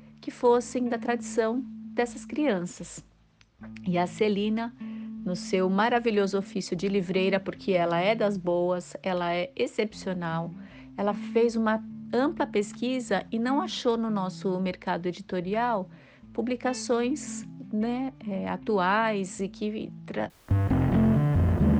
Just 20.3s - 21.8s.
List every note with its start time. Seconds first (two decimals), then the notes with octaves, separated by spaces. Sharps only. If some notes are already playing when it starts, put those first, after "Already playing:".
20.51 G2
20.70 F1 C4
20.92 F1 A2 A3
21.16 D3
21.34 A1 F2
21.60 D#2 D3 G3 A3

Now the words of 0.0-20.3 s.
que fossem da tradição dessas crianças. E a Celina no seu maravilhoso ofício de livreira, porque ela é das boas, ela é excepcional. Ela fez uma ampla pesquisa e não achou no nosso mercado editorial publicações né, é, atuais e que